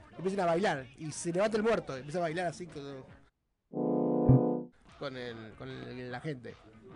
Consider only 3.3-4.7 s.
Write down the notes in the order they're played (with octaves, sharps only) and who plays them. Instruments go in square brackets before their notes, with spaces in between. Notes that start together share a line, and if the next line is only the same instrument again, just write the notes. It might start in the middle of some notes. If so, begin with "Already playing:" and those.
[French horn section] D3 F3 G#3 B3
[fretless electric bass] C3